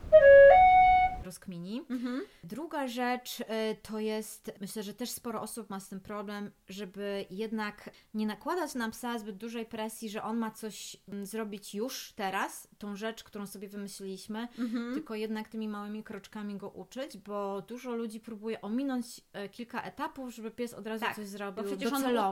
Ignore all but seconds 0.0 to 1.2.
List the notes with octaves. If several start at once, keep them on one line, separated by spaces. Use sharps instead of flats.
D#5
C#5
F#5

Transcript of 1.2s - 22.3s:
rozkmini. Mhm. Druga rzecz to jest, myślę, że też sporo osób ma z tym problem, żeby jednak nie nakładać na psa zbyt dużej presji, że on ma coś mm, zrobić już teraz, tą rzecz, którą sobie wymyśliliśmy, Mhm. tylko jednak tymi małymi kroczkami go uczyć, bo dużo ludzi próbuje ominąć e, kilka etapów, żeby pies od razu Tak, coś zrobił bo przecież on docelowo.